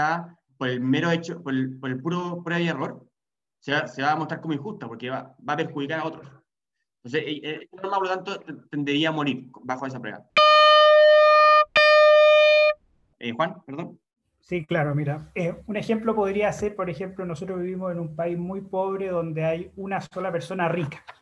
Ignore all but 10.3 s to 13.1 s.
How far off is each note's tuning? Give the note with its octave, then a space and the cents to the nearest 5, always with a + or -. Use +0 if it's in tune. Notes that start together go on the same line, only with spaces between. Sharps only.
D#5 -40
D#5 -45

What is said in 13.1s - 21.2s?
Eh, Juan, perdón. Sí, claro, mira, eh, un ejemplo podría ser, por ejemplo, nosotros vivimos en un país muy pobre donde hay una sola persona rica,